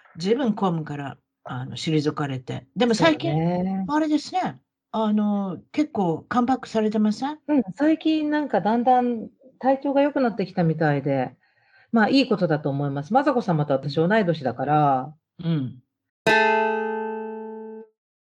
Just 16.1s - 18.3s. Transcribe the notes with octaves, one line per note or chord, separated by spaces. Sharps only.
A3 G#4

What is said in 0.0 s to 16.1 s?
うん、随分公務からあの退かれて。でも最近、あれですね、あの、結構カムバックされてません？うん、最近なんかだんだん体調が良くなってきたみたいで、まあいいことだと思います。雅子さまと私同い年だから、うん。